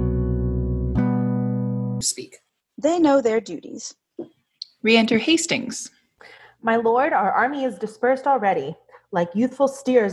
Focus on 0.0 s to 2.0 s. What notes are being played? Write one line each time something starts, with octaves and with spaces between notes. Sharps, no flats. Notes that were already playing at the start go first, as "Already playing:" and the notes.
Already playing: C2 B2 F#3
B2 G3 B3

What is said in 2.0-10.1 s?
speak. They know their duties. Re enter Hastings. My lord, our army is dispersed already. Like youthful steers